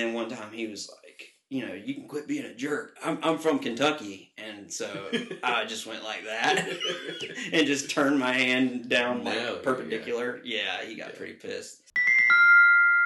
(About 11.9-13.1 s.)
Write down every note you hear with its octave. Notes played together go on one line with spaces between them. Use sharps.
B6
C7
B6
F6